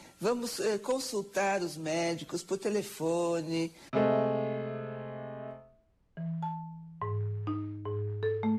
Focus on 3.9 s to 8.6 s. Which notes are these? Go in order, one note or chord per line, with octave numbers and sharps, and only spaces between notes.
C3 G#3 A3
E3
A5
G#2
D#4
G#2
A4
A3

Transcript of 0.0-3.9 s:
vamos eh, consultar os médicos por telefone,